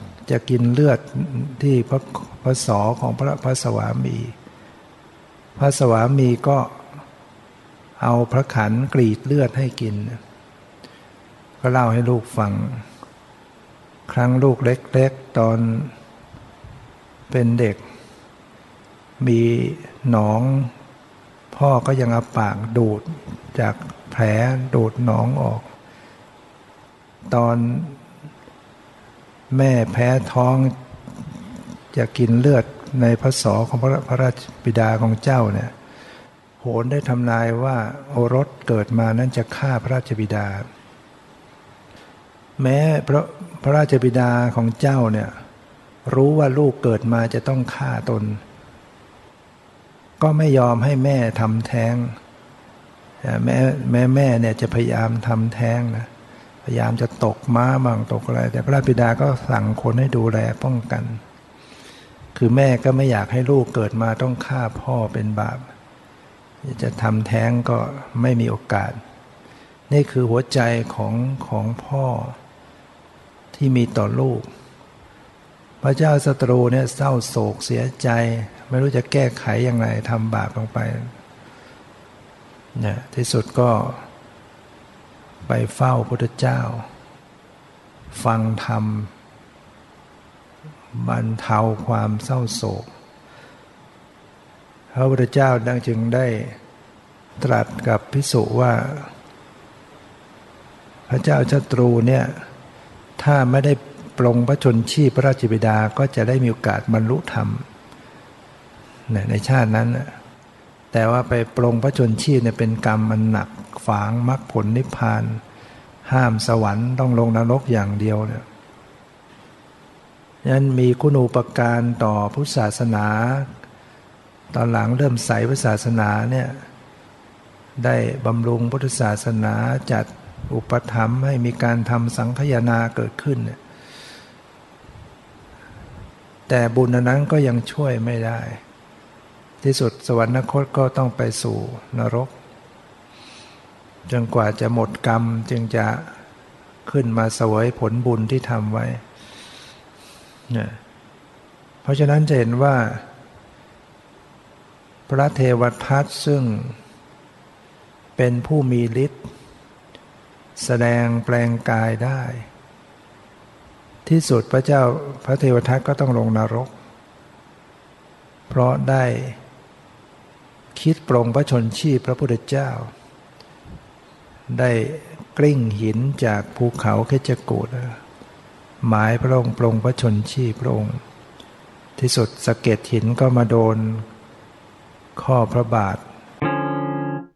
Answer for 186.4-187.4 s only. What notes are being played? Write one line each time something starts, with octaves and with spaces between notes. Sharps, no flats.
D3 F3 C#4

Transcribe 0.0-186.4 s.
จะกินเลือดที่พระพระสอของพระพระสวามีพระสวามีก็เอาพระขันกรีดเลือดให้กินก็เล่าให้ลูกฟังครั้งลูกเล็กๆตอนเป็นเด็กมีหนองพ่อก็ยังเอาปากดูดจากแผลดูดหนองออกตอนแม่แพ้ท้องจะกินเลือดในพระสอของพระพระราชบิดาของเจ้าเนี่ยโหนได้ทำนายว่าโอรสเกิดมานั้นจะฆ่าพระราชบิดาแม้พระพระราชบิดาของเจ้าเนี่ยรู้ว่าลูกเกิดมาจะต้องฆ่าตนก็ไม่ยอมให้แม่ทำแท้งแม่แม่แม่เนี่ยจะพยายามทำแท้งนะพยายามจะตกม้าบ้างตกอะไร แต่พระราชบิดาก็สั่งคนให้ดูแลป้องกันคือแม่ก็ไม่อยากให้ลูกเกิดมาต้องฆ่าพ่อเป็นบาปจะทำแท้งก็ไม่มีโอกาสนี่คือหัวใจของของพ่อที่มีต่อลูกพระเจ้าศัตรูเนี่ยเศร้าโศกเสียใจไม่รู้จะแก้ไขอย่างไรทำบาปลงไปเนี่ยที่สุดก็ไปเฝ้าพระเจ้าฟังธรรมบรรเทาความเศร้าโศกพระพุทธเจ้าดังจึงได้ตรัสกับพิสุว่าพระเจ้าชัตรูเนี่ยถ้าไม่ได้ปรงพระชนชีพพระราชบิดาก็จะได้มีโอกาสบรรลุธรรมในชาตินั้นแต่ว่าไปปรงพระชนชีพเนี่ยเป็นกรรมมันหนักฝางมรรคผลนิพพานห้ามสวรรค์ต้องลงนรกอย่างเดียวเนี่ยนั้นมีคุณูปการต่อพุทธศาสนาตอนหลังเริ่มใส่พุทธศาสนาเนี่ยได้บำรุงพุทธศาสนาจัดอุปถัมภ์ให้มีการทำสังฆยนาเกิดขึ้นแต่บุญนั้นก็ยังช่วยไม่ได้ที่สุดสวรรคตก็ต้องไปสู่นรกจนกว่าจะหมดกรรมจึงจะขึ้นมาสวยผลบุญที่ทำไว้เนี่ยเพราะฉะนั้นจะเห็นว่าพระเทวทัตซึ่งเป็นผู้มีฤทธิ์แสดงแปลงกายได้ที่สุดพระเจ้าพระเทวทัตก็ต้องลงนรกเพราะได้คิดปรงพระชนชีพพระพุทธเจ้าได้กลิ้งหินจากภูเขาเคจกูดหมายพระองค์ปรงพระชนชีพพระองค์ที่สุดสะเก็ดหินก็มาโดนข้อพระบาท